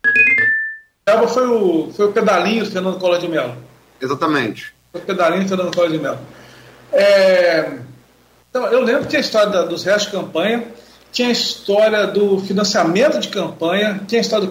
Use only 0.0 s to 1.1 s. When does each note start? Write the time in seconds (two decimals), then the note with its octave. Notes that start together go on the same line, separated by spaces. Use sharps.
0.04 G#6
0.16 D#7
0.27 C7
0.38 A6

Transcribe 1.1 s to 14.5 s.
Alba foi o, foi o pedalinho do Fernando Collor de Mello. Exatamente. O pedalinho do Fernando Collor de Mello. É, então, eu lembro que a história dos restos de campanha, tinha a história do financiamento de campanha, tinha a história do